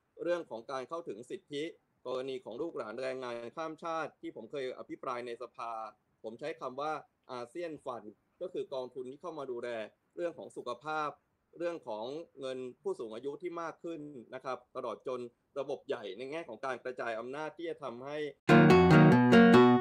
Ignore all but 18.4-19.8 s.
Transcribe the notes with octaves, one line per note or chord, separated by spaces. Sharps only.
D#3 F#3 A#3 F4
F2 F#4
D#3 F#3 A#3
B2
F#3 A#3
B2 F#4